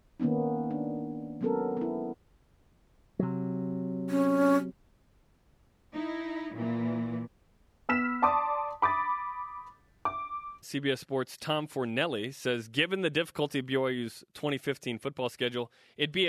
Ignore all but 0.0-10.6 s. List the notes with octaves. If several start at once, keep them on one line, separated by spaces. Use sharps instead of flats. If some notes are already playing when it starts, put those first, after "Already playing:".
D#3 A#3 B3 C#4 D#4
D4
F#3 G#3 B3 C#4 A4 A#4
B3 E4
C3 F#3
C#4
D#4 E4
A#2 E3
B3 E6 F6 B6 E7
D5 A5 C6 D6 D#6
B5 D6 D#6 A6
D6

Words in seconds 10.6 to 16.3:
CBS Sports' Tom Fornelli says, given the difficulty of BYU's 2015 football schedule, it'd be